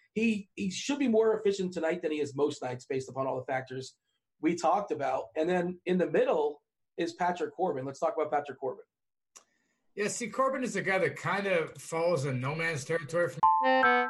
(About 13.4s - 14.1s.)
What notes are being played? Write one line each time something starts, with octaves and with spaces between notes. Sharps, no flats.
A5 C6
C4
B3 E6 G6